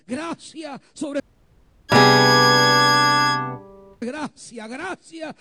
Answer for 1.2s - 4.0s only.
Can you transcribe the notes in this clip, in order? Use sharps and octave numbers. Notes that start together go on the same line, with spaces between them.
C3 G3 B3 D4 G#4 G#6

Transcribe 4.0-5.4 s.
gracia, gracia